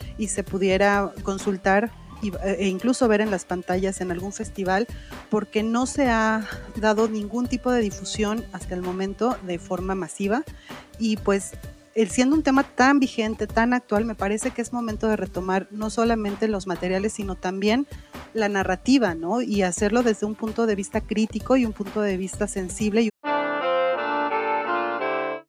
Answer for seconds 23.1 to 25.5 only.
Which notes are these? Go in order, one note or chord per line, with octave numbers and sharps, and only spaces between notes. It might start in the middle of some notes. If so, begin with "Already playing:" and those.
C3 E3 A3 D4
F3 C4 F4 C5
A#2 A3 D4
A#2 G3 D4 A4
A#2 A3 D4 F4
D3 A3 E4 G4 C5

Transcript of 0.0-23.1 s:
y se pudiera consultar e incluso ver en las pantallas en algún festival porque no se ha dado ningún tipo de difusión hasta el momento de forma masiva. Y pues siendo un tema tan vigente, tan actual, me parece que es momento de retomar no solamente los materiales, sino también la narrativa, ¿no? Y hacerlo desde un punto de vista crítico y un punto de vista sensible y